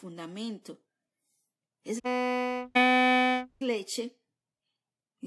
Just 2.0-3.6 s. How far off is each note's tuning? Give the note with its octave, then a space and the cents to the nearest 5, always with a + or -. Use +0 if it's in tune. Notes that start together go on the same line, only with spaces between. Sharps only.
B3 +20
B3 +45